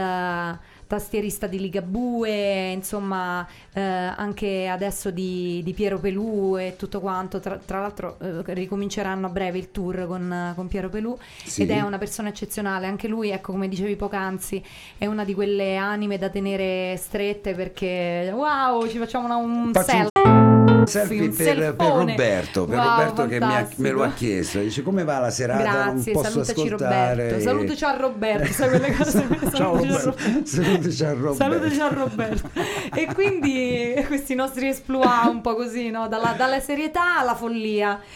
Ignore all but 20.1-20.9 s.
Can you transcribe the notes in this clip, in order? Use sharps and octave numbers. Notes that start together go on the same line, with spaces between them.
G4
A#2 A3 C4 A4
A#4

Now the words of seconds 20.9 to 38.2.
selfie, un selfie per, per. Roberto, per Wow, Roberto che mi ha- me lo ha fantastico. chiesto. Dice come va la serata? Grazie, non salutaci. Roberto. Salutaci a Roberto, sai quelle cose. Ciao, Roberto. Salutaci a Roberto. Salutaci a Roberto. e quindi questi nostri esploit un po' così, no? Dalla, dalla serietà alla follia.